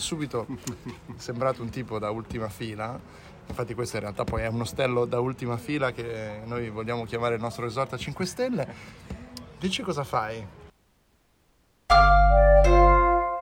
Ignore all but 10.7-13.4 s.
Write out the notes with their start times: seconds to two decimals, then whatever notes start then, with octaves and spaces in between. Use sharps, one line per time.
11.90 G1 F5 D6 F6
12.30 D5 G5
12.64 F4 C5 F5